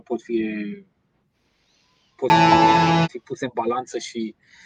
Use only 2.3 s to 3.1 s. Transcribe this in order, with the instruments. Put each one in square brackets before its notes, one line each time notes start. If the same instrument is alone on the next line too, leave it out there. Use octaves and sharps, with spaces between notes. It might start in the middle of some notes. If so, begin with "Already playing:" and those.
Already playing: [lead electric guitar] E3 [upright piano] G#5 A5
[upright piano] A5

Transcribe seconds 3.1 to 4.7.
fi puse în balanță și